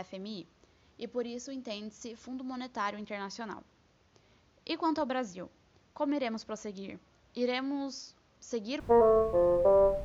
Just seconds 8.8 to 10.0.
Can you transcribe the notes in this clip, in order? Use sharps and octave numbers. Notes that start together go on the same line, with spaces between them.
A#3
A3
F3
G3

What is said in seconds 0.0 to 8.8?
FMI e por isso entende-se Fundo Monetário Internacional. E quanto ao Brasil? Como iremos prosseguir? Iremos seguir